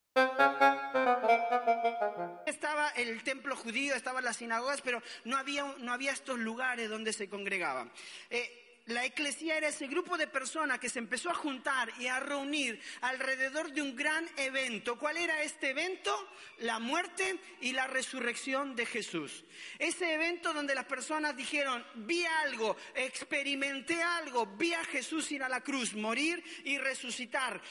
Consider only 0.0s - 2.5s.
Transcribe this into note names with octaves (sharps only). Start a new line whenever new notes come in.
C4
C#4
C#4
C4
B3
A3
A#3
B3
A#3
A#3
G#3
F3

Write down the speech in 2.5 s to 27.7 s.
estaba el templo judío, estaban las sinagogas, pero no había, no había estos lugares donde se congregaban. Eh, la eclesía era ese grupo de personas que se empezó a juntar y a reunir alrededor de un gran evento. ¿Cuál era este evento? La muerte y la resurrección de Jesús. Ese evento donde las personas dijeron, vi algo, experimenté algo, vi a Jesús ir a la cruz, morir y resucitar.